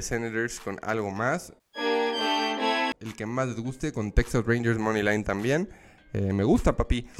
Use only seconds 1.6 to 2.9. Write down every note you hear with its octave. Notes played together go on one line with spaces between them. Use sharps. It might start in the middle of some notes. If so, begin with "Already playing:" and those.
A#3 D4 G4 G#6
A3 D4 G4 G6
A3 C4 E4 A4 G#6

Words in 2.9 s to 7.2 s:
El que más les guste con Texas Rangers Money Line también. Eh, me gusta, papi.